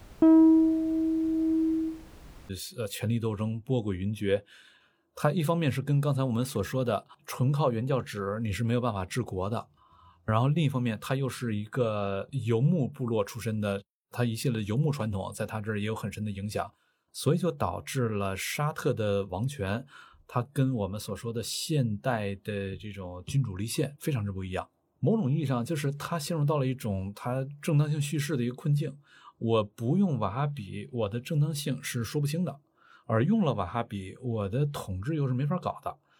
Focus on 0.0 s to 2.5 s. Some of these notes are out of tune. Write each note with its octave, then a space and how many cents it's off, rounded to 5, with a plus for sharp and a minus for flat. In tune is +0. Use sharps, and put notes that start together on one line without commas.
E4 -45